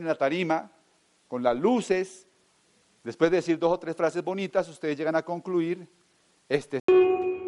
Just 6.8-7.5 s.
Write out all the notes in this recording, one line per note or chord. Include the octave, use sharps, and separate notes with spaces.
F#4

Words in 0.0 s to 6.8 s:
en la tarima con las luces. Después de decir dos o tres frases bonitas, ustedes llegan a concluir, este